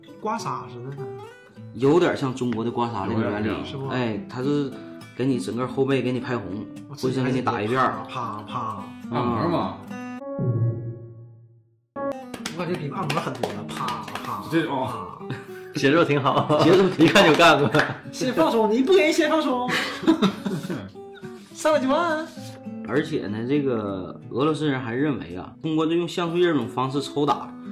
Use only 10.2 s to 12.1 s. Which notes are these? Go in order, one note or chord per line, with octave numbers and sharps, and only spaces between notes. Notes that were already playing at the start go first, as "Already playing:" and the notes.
Already playing: C#4
B2
A#2
A2
A#2
C#4